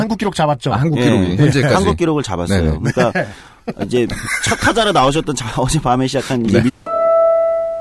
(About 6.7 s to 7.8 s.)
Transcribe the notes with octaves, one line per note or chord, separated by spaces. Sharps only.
E5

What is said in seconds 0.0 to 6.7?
한국 기록 잡았죠. 아, 한국 예, 기록이 현재까지 한국 기록을 잡았어요. 네네. 그러니까 이제 첫 타자로 나오셨던 자, 어제 밤에 시작한 이제 네.